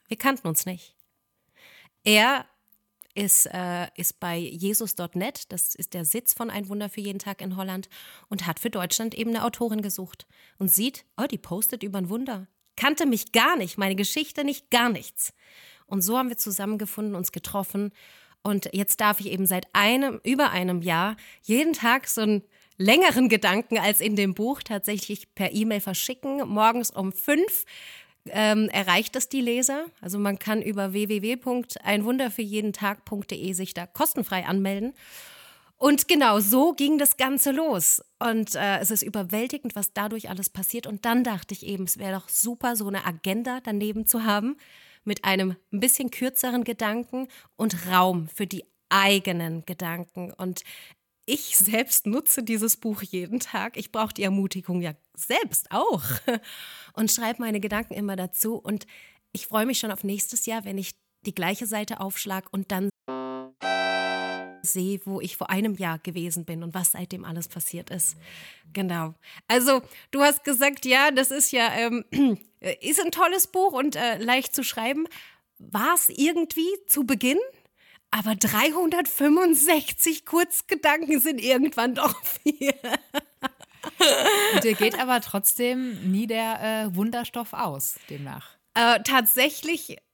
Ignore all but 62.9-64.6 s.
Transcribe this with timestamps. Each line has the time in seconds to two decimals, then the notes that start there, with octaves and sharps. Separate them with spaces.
63.08 C3
63.63 F#2 E5 G5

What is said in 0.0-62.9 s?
Wir kannten uns nicht. Er ist, äh, ist bei Jesus.net, das ist der Sitz von Ein Wunder für jeden Tag in Holland, und hat für Deutschland eben eine Autorin gesucht und sieht, oh, die postet über ein Wunder. Kannte mich gar nicht, meine Geschichte nicht, gar nichts. Und so haben wir zusammengefunden, uns getroffen. Und jetzt darf ich eben seit einem, über einem Jahr jeden Tag so ein längeren Gedanken als in dem Buch tatsächlich per E-Mail verschicken. Morgens um fünf ähm, erreicht es die Leser. Also man kann über www.einwunderfürjedentag.de sich da kostenfrei anmelden. Und genau so ging das Ganze los. Und äh, es ist überwältigend, was dadurch alles passiert. Und dann dachte ich eben, es wäre doch super, so eine Agenda daneben zu haben mit einem ein bisschen kürzeren Gedanken und Raum für die eigenen Gedanken. Und ich selbst nutze dieses Buch jeden Tag. Ich brauche die Ermutigung ja selbst auch und schreibe meine Gedanken immer dazu. Und ich freue mich schon auf nächstes Jahr, wenn ich die gleiche Seite aufschlag und dann